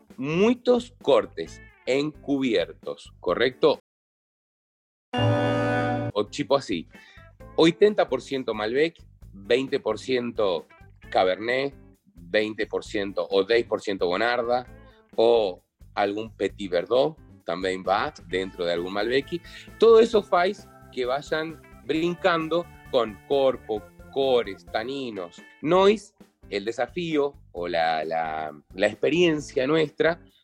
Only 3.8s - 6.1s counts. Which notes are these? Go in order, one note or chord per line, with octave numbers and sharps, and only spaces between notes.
A#1 B3 F7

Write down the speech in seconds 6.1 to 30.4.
O tipo así, 80% Malbec, 20% Cabernet, 20% o 10% Bonarda, o algún Petit Verdot, también va dentro de algún Malbec. Todo eso faz que vayan brincando con corpo, cores, taninos, noise. El desafío o la, la, la experiencia nuestra